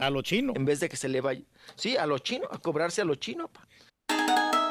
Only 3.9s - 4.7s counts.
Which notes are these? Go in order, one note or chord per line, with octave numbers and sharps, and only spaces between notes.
D#4 G#4 D#5 A5
G#5
F#5
G#5
E5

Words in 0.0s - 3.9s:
A lo chino. En vez de que se le vaya. Sí, a lo chino, a cobrarse a lo chino. pa.